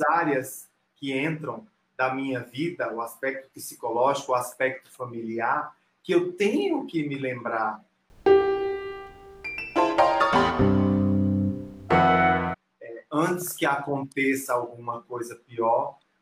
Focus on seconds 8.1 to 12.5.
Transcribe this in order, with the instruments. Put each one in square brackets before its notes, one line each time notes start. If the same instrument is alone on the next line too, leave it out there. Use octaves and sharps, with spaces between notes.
[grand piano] G4
[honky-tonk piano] D7
E7
E4 F4 G#4 C5 A5
C#5 D#5 F5 G5 A#5 C6
C#5 C#6 D#6 F6 A6
A1 E2 G4 B5 C6
[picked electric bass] G2 C3
[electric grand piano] F2 [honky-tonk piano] D#3 B4 [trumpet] E5 [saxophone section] F#5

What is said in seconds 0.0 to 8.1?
áreas que entram da minha vida, o aspecto psicológico, o aspecto familiar, que eu tenho que me lembrar